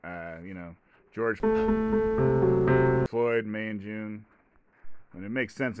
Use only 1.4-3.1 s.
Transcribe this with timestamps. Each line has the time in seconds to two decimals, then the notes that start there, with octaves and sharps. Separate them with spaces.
1.43 A3
1.68 A3
1.93 A3
2.18 C3
2.42 F#3
2.67 C3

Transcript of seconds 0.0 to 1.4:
Uh, you know, George